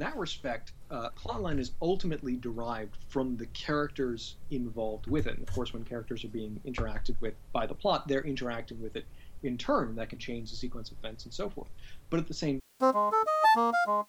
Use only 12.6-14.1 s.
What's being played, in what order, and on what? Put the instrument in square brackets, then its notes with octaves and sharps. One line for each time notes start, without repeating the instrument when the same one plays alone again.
[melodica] C4
G#3
A4
D#5
A5
A#3
F5
G#3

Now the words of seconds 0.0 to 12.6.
that respect, uh, plotline is ultimately derived from the characters involved with it. And of course, when characters are being interacted with by the plot, they're interacting with it in turn. That can change the sequence of events and so forth. But at the same